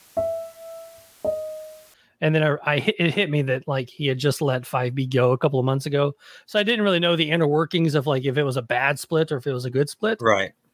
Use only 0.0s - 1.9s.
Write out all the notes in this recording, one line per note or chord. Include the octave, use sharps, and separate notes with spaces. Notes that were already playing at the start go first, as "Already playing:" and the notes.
E5
D#5